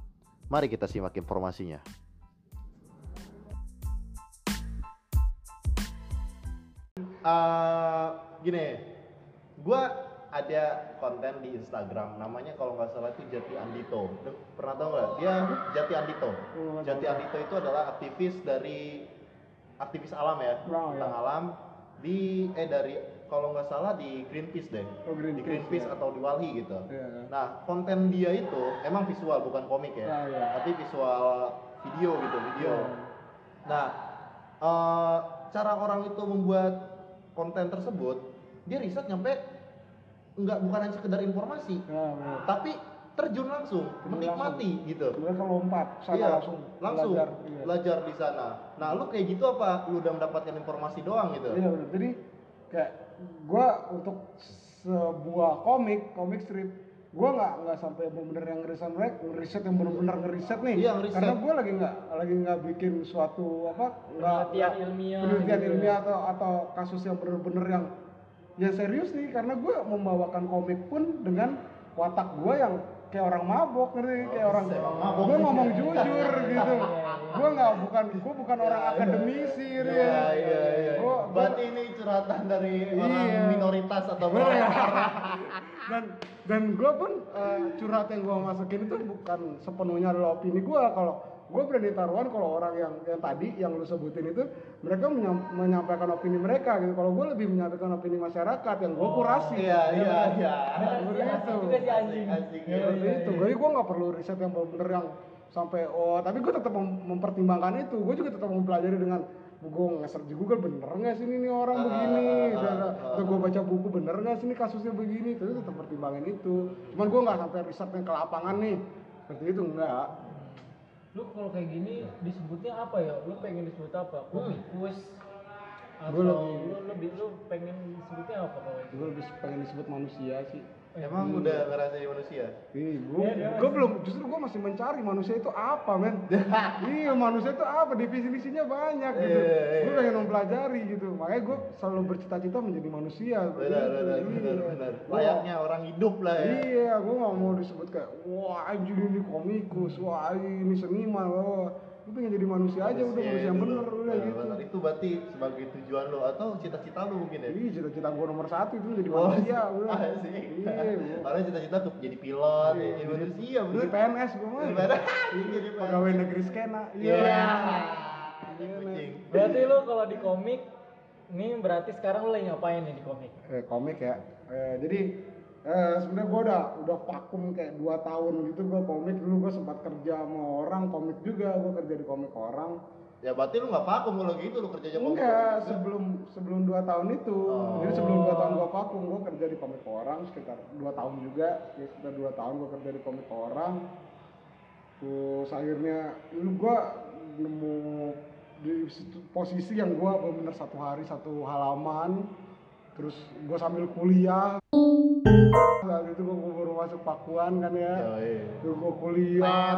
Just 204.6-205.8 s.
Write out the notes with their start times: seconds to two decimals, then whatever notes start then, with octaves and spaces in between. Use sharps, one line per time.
204.73 C#4 D4
205.25 G1 B2 G#3 A4 G5 G6
205.53 A#4 B4 D#5 E5 A#5 C6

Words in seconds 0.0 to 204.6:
Mari kita simak informasinya. Uh, gini, gue ada konten di Instagram namanya kalau nggak salah itu Jati Andito. Pernah tahu nggak? Dia Jati Andito. Jati Andito itu adalah aktivis dari aktivis alam ya, oh, tentang ya. alam di eh dari kalau nggak salah di Greenpeace deh, Oh, Greenpeace, di Greenpeace ya. atau di Walhi gitu. Iya. Nah konten dia itu emang visual bukan komik ya, Ah, iya. tapi visual video gitu video. Iya. Nah eh, cara orang itu membuat konten tersebut, dia riset nyampe nggak bukan hanya sekedar informasi, Ya, tapi terjun langsung, Terjun menikmati gitu. Mereka lompat sana Iya, langsung langsung belajar. Iya. belajar di sana. Nah, lu kayak gitu apa? Lu udah mendapatkan informasi doang gitu? Iya benar. Jadi kayak gua untuk sebuah komik, komik strip, gua nggak nggak sampai benar-benar yang ngeriset mereka, ngeriset yang benar-benar ngeriset nih. Iya, ngeriset. Karena gua lagi nggak lagi nggak bikin suatu apa nggak Penelitian ilmiah penelitian gitu ilmiah atau atau kasus yang benar-benar yang yang serius nih karena gua membawakan komik pun dengan watak gua yang kayak orang mabok ngerti kayak orang mabok sih. ngomong jujur gitu gua nggak bukan gua bukan orang Iya, akademisi iya. Gua- gua- Berarti ini curhatan dari orang Iya. minoritas atau ya? orang dan dan gue pun eh, curhat yang gue masukin itu bukan sepenuhnya adalah opini gue kalau gue berani taruhan kalau orang yang yang tadi yang lu sebutin itu mereka menyam- menyampaikan opini mereka gitu. Kalau gue lebih menyampaikan opini masyarakat yang gue kurasi. Iya, iya, iya. Seperti itu Iya, seperti iya, itu iya. jadi gue nggak perlu riset yang bener yang sampai oh tapi gue tetap mem- mempertimbangkan itu. Gue juga tetap mempelajari dengan gue nge-search di Google bener nggak sih ini orang Ah, begini ah, dan ah, atau gue baca buku bener nggak sih ini kasusnya begini? Itu tetap pertimbangan itu. Cuman gue nggak sampai riset yang ke lapangan nih. Seperti itu enggak Lu kalau kayak gini disebutnya apa ya? Lu pengen disebut apa? Komikus atau Gua lebih- lu lebih lu pengen disebutnya apa kalau gue lebih pengen disebut manusia sih Emang udah ngerasain manusia? Ih, gue, Iya, dia gue masih- belum, justru gue masih mencari manusia itu apa, men. iya, manusia itu apa? Definisinya banyak gitu. Iya, iya, Gue iya. pengen mempelajari gitu. Makanya gue selalu bercita-cita menjadi manusia. Benar, Gitu. benar, Iya. benar, benar. Gua- Layaknya orang hidup lah ya. Iya, gue gak mau disebut kayak, wah anjir ini komikus, wah ini seniman, wah. Gue pengen jadi manusia aja, udah manusia yang bener, loh. udah gitu. benar. Itu berarti sebagai tujuan lo atau cita-cita lo mungkin ya? Iya, cita-cita gue nomor satu itu menjadi Oh, manusia, udah. asik. Iya, gua- Orang cita-cita tuh jadi pilot, Iya, jadi manusia. Jadi PNS gue mah. Gimana? Jadi Pegawai negeri skena. Iya. Iya. Berarti lu kalau di komik ini berarti sekarang lu lagi ngapain nih di komik? eh, komik ya. Eh, jadi eh, sebenarnya gue udah udah vakum kayak dua tahun gitu gue komik dulu gue sempat kerja sama orang komik juga gue kerja di komik orang. Ya berarti lu nggak vakum kalau gitu lu kerja jadi Enggak sebelum sebelum dua tahun itu. Oh. Jadi sebelum dua tahun gue vakum gue kerja di komik orang sekitar dua tahun juga. Ya, sekitar dua tahun gue kerja di komik orang. Terus akhirnya dulu gue nemu di posisi yang gue bener satu hari satu halaman terus gue sambil kuliah